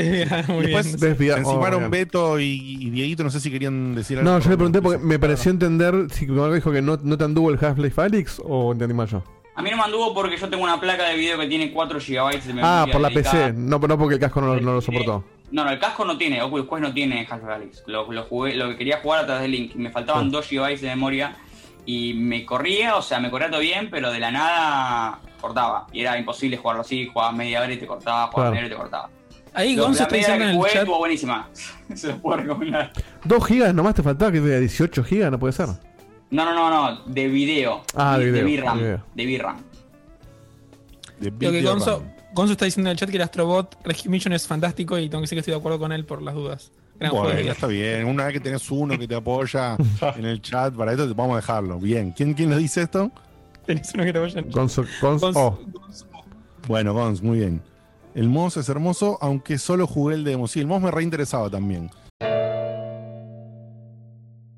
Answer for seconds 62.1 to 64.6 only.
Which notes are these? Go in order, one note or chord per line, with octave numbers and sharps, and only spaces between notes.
A#2 A3 D5 F5